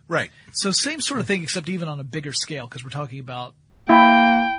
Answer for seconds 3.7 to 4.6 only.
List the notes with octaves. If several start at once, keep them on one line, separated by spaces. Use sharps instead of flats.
A#3 E4 G5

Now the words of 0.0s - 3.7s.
Right. So same sort of thing, except even on a bigger scale, because we're talking about